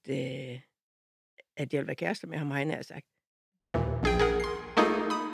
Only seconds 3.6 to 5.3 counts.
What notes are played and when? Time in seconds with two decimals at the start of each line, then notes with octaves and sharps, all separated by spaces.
3.74 D#2 A#2 E3
4.03 A#1 G#4 G5
4.19 G#4 A#4 F#5
4.40 C6 C7
4.77 A3 A#3 D#4 F4 G#4 A4
5.10 B5 D#6